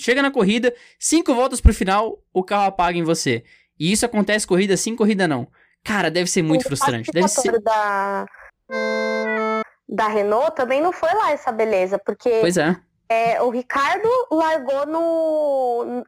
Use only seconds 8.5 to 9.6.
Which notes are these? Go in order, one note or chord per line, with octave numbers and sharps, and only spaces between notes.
A3 C5
B4
A4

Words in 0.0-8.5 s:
Chega na corrida, cinco voltas pro final, o carro apaga em você. E isso acontece corrida sim, corrida não. Cara, deve ser muito o frustrante. Deve ser. Da,